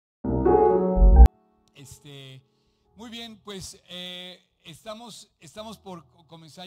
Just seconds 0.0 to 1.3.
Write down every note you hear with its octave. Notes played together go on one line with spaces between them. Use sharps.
C2
F#4 G#4 A4
F#3
F#1
A#1 A#3 G5